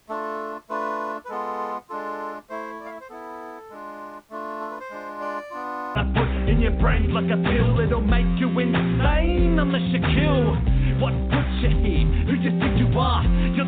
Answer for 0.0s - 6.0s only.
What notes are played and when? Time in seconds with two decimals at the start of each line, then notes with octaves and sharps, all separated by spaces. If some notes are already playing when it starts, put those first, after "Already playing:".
0.09 A3 D4 F4 A4
0.69 A3 D4 F4 B4
1.25 B4
1.29 G#3 B3 F4 A4
1.89 G#3 D4 F4 A4
2.49 A3 E4 C5
2.80 D5
2.85 F5
2.90 E5
3.01 C5
3.10 B3 E4 A4
3.70 G#3 D4 F4
4.30 A3 D4 F4
4.60 A4
4.71 B4
4.80 C5
4.90 G#3 D4 F4
5.21 D5
5.51 B3 D4 F4